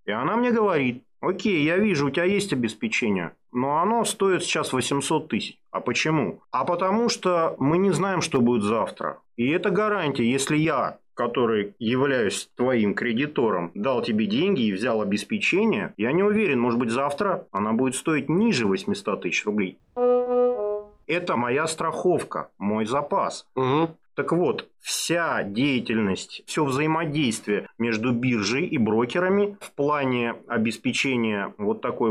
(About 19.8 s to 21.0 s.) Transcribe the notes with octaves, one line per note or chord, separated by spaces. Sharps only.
B3
B3
G#3